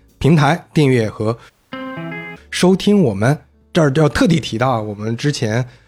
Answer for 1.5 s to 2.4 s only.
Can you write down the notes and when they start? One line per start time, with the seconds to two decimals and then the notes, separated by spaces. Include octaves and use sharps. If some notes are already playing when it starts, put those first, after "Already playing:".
1.73 C4
1.97 E3
2.12 G#4